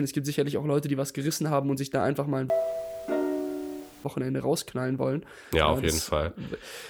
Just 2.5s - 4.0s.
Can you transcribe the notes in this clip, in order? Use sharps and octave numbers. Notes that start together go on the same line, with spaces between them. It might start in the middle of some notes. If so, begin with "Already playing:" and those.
Already playing: G4 B4 E5
D4 F#4 A#4 D#5